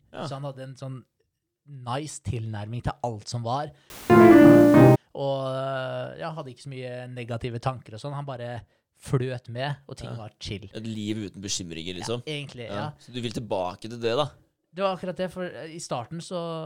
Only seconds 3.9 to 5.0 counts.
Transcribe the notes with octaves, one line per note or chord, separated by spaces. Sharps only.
A#2 F3 A3 F4
E4
D4
A#2 F3 G#3
C3 E3 G#3 D#4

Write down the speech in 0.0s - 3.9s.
Ja. Så han hadde en sånn nice tilnærming til alt som var.